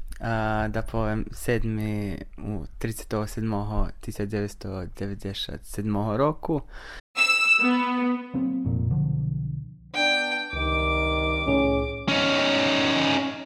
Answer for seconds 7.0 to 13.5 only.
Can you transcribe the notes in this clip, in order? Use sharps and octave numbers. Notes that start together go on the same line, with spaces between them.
E6
B3
F#3 A#3 C4
F1 F2 A#2
B1 D3 F3
B3 D4 G5
C#2 G2 C3 D#3 D6
C2 A2 C#4 G#4
C#4 D#4